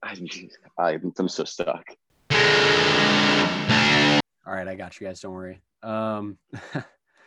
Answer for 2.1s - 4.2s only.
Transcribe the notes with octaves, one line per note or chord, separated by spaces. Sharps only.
D3 G#3
D2 D4